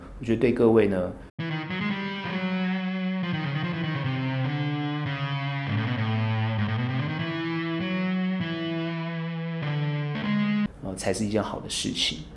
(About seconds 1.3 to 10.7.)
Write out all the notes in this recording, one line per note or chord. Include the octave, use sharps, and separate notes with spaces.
E3
D#3
F#3
G#3
G3
F3
F#3
F3
D#3
C#3
D#3
F3
E3
D#3
C#3
C3
D3
C#3
G#2
A2
B2
A2
G#2
A2
B2
C3
D3
D#3
E3
F#3
E3
D3
A3
G#3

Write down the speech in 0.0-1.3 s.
我觉得对各位呢，